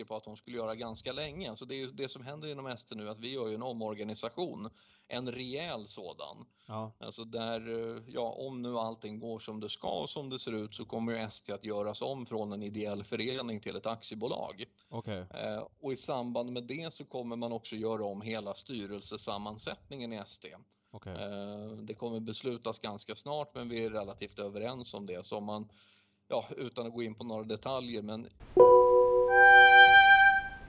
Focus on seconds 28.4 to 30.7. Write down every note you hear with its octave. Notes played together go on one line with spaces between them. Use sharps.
F#4 B4
G5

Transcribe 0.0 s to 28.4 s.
på att hon skulle göra ganska länge. Alltså det, är ju det som händer inom SD nu, att vi gör ju en omorganisation, en rejäl sådan. Ja. Alltså där, ja, om nu allting går som det ska och som det ser ut så kommer ju ST att göras om från en ideell förening till ett aktiebolag. Okej. Eh, och i samband med det så kommer man också göra om hela styrelsesammansättningen i ST. Okej. Eh, det kommer beslutas ganska snart men vi är relativt överens om det. Så om man, ja, utan att gå in på några detaljer, men